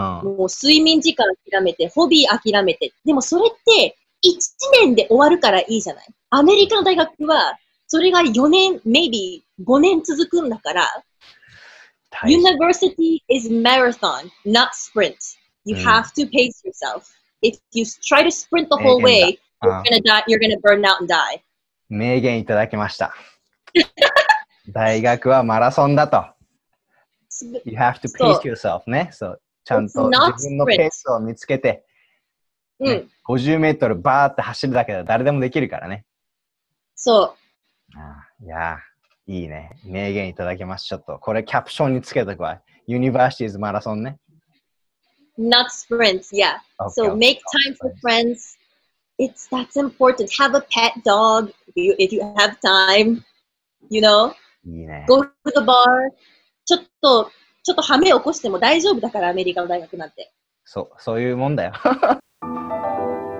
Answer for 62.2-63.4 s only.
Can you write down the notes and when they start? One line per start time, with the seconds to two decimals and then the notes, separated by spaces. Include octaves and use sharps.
62.42 E2 E3 B3 A5 D6
62.56 A5 D6
62.70 E5 A5
62.83 D5 G5
62.97 E2 E3 B3 G4 B4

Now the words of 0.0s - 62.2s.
もう睡眠時間諦めて、ホビー諦めて。でもそれって1 年で終わるからいいじゃないアメリカの大学は、それが4年、maybe 5年続くんだから、University is marathon, not sprint. You うん have to pace yourself. If you try to sprint the whole way, だ you're gonna die, you're gonna burn out and die. 名言いただきました。大学はマラソンだと。You have to pace yourself ね。そう。ちゃんと自分のペースを見つけて、うん、ね50メートルバーって走るだけで誰でもできるからね。そう。ああいやー、いいね。名言いただきます。ちょっと、これキャプションにつけとくわ。Universities マラソンね。Not sprints, yeah. Okay, So okay. make time for friends. It's that's important. Have a pet dog if you, if you have time. You know, いいね。go to the bar. ちょっと、ちょっとハメ起こしても大丈夫だから、アメリカの大学なんて。そう、そういうもんだよ。